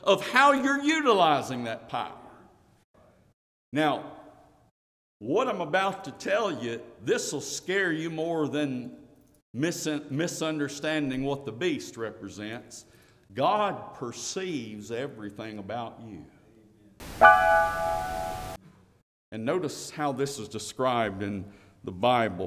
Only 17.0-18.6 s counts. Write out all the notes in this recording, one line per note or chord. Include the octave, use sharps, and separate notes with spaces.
E5 F#5 G#5 D6 F#6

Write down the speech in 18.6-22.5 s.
And notice how this is described in the Bible.